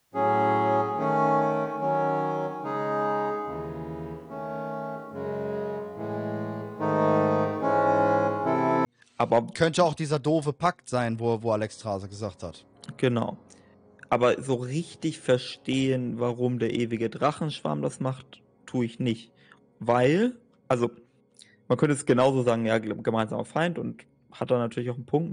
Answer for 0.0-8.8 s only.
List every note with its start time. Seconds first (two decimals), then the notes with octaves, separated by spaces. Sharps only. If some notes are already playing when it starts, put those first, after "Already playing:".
0.14 A2 F#3 C#4 G#4
0.97 D#3 A3 C#4
1.80 D#3 F#3 C#4
2.63 C#3 G#3 D#4 G#4
3.46 D#2 C#3 E3
4.29 D#3 A3 C#4
5.12 F#2 C#3 G#3
5.95 A2 E3 G#3
6.78 G#2 D#3 A3 D#4
7.61 G#2 E3 G#3 C#4
8.44 C3 E3 C4 E4 A4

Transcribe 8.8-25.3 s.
Aber Könnte auch dieser doofe Pakt sein, wo, wo Alex Strase gesagt hat. Genau. Aber so richtig verstehen, warum der ewige Drachenschwarm das macht, tue ich nicht. Weil, also, man könnte es genauso sagen, ja, gemeinsamer Feind und hat da natürlich auch einen Punkt